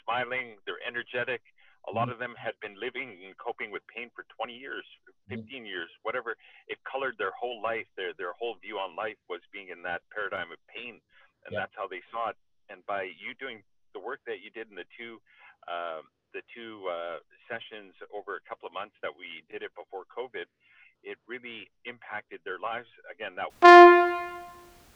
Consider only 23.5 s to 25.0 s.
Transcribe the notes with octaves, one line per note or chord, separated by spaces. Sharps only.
F4